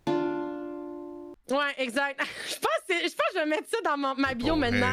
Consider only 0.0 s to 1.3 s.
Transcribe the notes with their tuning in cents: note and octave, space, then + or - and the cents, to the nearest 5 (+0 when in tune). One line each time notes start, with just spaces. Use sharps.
D4 +0 F4 +0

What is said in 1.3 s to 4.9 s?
Ouais, exact. je pense que je pense que je vais mettre ça dans mon- ma bio vrai, maintenant.